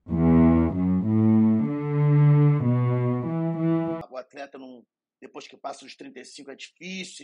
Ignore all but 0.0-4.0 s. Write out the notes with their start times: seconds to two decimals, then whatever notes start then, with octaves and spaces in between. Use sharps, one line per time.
0.10 E2
0.75 F#2
1.06 A2
1.69 D3
2.65 B2
3.27 E3
3.60 E3